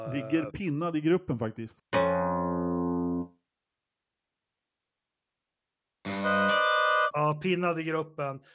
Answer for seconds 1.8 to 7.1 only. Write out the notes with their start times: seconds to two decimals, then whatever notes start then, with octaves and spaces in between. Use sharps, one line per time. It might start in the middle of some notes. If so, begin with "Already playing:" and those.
1.93 F2 C#4
6.06 G2
6.24 B4 C5 D#5
6.50 D5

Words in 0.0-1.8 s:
Ligger eh, pinnad i gruppen faktiskt.